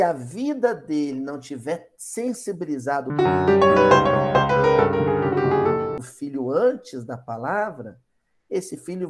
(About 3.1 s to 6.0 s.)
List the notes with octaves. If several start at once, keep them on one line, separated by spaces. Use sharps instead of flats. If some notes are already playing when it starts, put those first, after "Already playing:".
Already playing: D3
F#4
F#2
G3 G4
C#5
B1
B4
C#2 C5
C#5
C#2
C#2 C5
B4
C#3
A#4
G2 A4
A#4
D3
G#4
C#3 G4
F#4
G4
F#1
G#4
A#1 A4